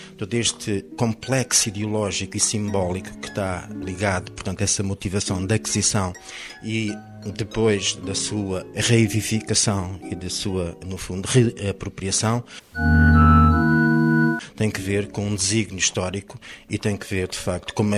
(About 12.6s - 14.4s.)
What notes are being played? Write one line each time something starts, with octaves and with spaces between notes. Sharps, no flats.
E2 D#3 A#3 C#4 F#6
E6
D#3 A#3 E4 F#6
F#6